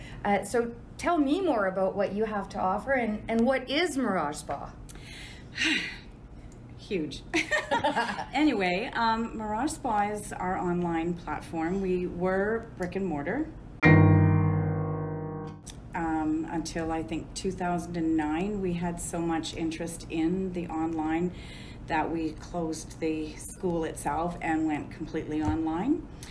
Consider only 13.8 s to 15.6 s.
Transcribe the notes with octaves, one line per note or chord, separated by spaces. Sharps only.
G1 D#3 A#6 C7 D7